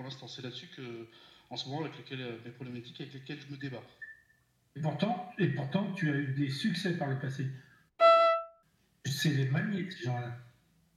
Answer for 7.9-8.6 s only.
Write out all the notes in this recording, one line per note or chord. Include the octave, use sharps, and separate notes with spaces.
E5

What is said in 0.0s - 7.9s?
l'instant. C'est là-dessus que, en ce moment, avec lesquels, euh, mes problématiques avec lesquelles je me débat. Et pourtant, et pourtant, tu as eu des succès par le passé.